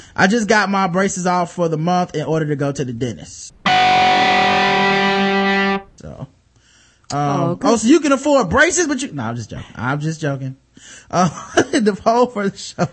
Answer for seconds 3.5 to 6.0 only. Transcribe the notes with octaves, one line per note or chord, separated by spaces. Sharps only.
G3 F#5